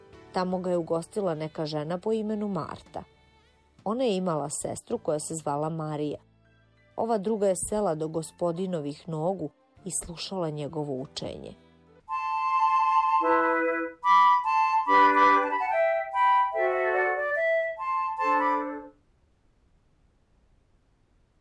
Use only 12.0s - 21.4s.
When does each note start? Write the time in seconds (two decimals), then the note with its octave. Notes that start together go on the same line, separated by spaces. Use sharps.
12.10 A5 C6
13.22 E4 B4
14.03 B5 D6
14.45 A5 C6
14.86 D4 G4 B4 B5 D6
15.15 B5 D6
15.43 A5
15.51 B5
15.59 F#5 A5
15.71 E5 G5
16.11 G5 B5
16.52 F#4 A4 C5 E5 G5
16.74 E5
16.94 D5 F#5
17.15 D5
17.36 E5
17.78 A5 C6
18.19 D4 A4 C5 A5 C6
18.40 B5 D6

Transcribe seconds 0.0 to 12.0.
Tamo ga je ugostila neka žena po imenu Marta. Ona je imala sestru koja se zvala Marija. Ova druga je sela do gospodinovih nogu i slušala njegovo učenje.